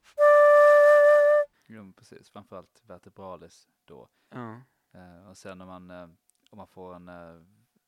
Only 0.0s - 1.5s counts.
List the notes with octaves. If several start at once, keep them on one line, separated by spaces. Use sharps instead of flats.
D5